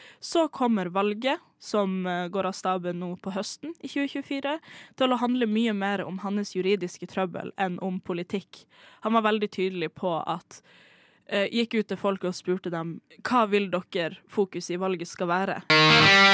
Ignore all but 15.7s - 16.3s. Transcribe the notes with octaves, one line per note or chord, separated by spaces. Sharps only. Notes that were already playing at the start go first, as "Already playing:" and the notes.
Already playing: D#3
A#3
G3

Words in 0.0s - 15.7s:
så kommer valget, som eh, går av staben nå på høsten i 2024, til å handle mye mer om hans juridiske trøbbel enn om politikk. Han var veldig tydelig på at gikk ut til folk og spurte dem hva vil dere fokus i valget skal være?